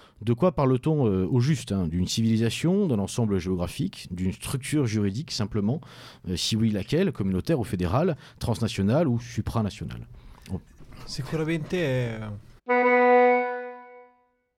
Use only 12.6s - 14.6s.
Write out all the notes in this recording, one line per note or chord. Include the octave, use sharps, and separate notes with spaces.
B3
B3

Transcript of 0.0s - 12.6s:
de quoi parle-t-on euh, au juste hein? D'une civilisation, d'un ensemble géographique, d'une structure juridique simplement? Si oui, laquelle? Communautaire ou fédérale, transnationale ou supranationale? Sicuramente è